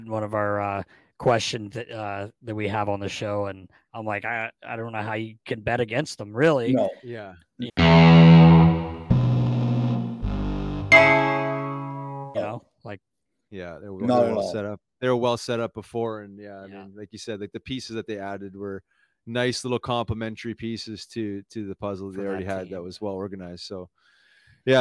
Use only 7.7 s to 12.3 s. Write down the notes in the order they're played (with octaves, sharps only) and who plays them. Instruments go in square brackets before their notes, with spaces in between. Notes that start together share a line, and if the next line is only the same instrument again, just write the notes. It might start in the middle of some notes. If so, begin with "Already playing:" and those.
[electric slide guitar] E2
[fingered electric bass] B2 F#3 A#3
G1
[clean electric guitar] C#3 C#4 G#4 [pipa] A3 E4 [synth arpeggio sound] C7